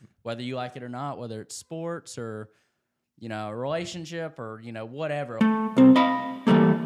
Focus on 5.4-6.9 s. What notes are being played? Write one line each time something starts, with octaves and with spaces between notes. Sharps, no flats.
A3
C2 C4
D#5 F5 B5
E3 F3 G3 A3 A#3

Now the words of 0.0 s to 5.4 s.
whether you like it or not, whether it's sports or you know, a relationship or you know whatever.